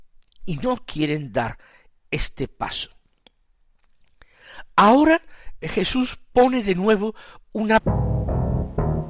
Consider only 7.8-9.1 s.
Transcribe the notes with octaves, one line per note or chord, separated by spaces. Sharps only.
B1 G#2 C3 E3
E1 C2 A2
D1 D#2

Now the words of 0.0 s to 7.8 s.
y no quieren dar este paso. Ahora Jesús pone de nuevo una